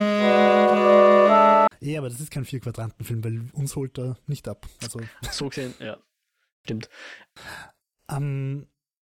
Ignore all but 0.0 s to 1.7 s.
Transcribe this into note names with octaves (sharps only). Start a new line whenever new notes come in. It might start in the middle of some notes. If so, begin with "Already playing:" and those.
Already playing: G#3
F#4 B4 D5 F#5
G#3 F#4 B4 D5
D4 A4 E5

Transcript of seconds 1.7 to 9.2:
Ja, aber das ist kein Vier-Quadranten-Film, weil uns holt er nicht ab. Also, So gesehen, ja. Stimmt. ähm,